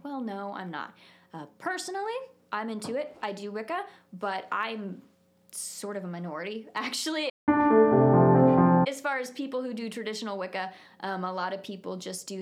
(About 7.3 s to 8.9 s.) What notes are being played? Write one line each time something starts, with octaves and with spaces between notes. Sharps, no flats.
D4
A3
C3
F3
C4
F3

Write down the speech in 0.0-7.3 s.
Well, no, I'm not. Uh, personally, I'm into it. I do Wicca, but I'm sort of a minority actually.